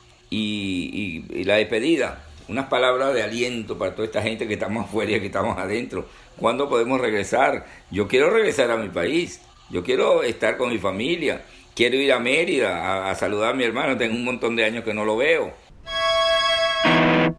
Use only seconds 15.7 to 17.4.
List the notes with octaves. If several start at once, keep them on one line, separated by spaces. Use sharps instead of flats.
E5 C#6 G#6
E3 B3 D#4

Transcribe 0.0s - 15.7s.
y, la despedida, unas palabras de aliento para toda esta gente que estamos afuera y que estamos adentro. ¿Cuándo podemos regresar? Yo quiero regresar a mi país, yo quiero estar con mi familia, quiero ir a Mérida a, saludar a mi hermano, tengo un montón de años que no lo veo,